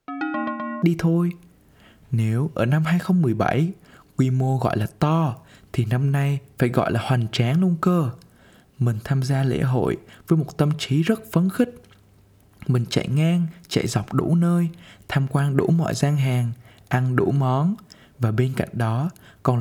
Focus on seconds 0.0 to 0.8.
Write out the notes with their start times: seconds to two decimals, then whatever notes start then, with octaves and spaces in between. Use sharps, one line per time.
0.08 C#4
0.21 D#4
0.34 A#3
0.47 A#3
0.60 A#3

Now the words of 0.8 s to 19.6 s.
đi thôi. Nếu ở năm 2017 quy mô gọi là to thì năm nay phải gọi là hoành tráng luôn cơ. Mình tham gia lễ hội với một tâm trí rất phấn khích. Mình chạy ngang, chạy dọc đủ nơi, tham quan đủ mọi gian hàng, ăn đủ món và bên cạnh đó còn